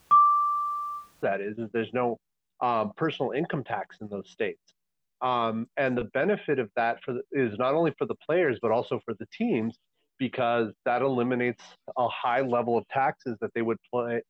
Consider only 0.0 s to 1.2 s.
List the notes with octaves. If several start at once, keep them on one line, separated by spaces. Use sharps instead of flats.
D6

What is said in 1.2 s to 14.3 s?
that is, is there's no um, personal income tax in those states. Um, and the benefit of that for the, is not only for the players but also for the teams because that eliminates a high level of taxes that they would play